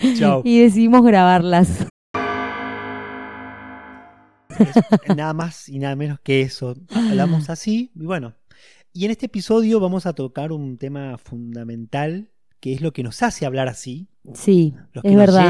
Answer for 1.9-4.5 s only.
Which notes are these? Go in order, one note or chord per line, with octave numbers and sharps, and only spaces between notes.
G#1 D#2 G#4 D6 D7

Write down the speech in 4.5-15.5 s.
Es nada más y nada menos que eso. Hablamos así y bueno. Y en este episodio vamos a tocar un tema fundamental que es lo que nos hace hablar así, Sí, lo que es nos verdad.